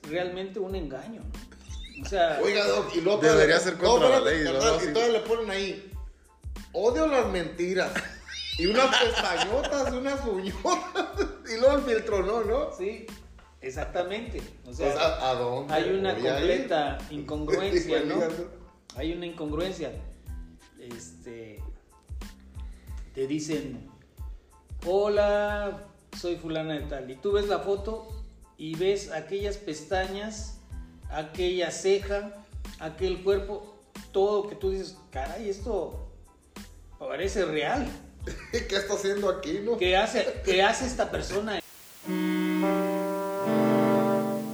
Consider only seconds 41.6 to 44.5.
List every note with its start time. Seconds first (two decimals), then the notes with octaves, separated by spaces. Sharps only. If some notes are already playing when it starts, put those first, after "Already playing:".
42.06 F#3 D#4
42.63 G3
43.41 C3 D#3 A3